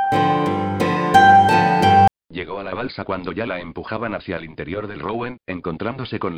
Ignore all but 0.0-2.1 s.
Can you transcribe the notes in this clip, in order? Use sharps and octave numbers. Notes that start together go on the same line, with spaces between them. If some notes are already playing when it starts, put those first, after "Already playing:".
Already playing: G5
D3 F3 B3
G2
D3 F3 B3
G2 G5
D3 F3 B3 A5
G2 G5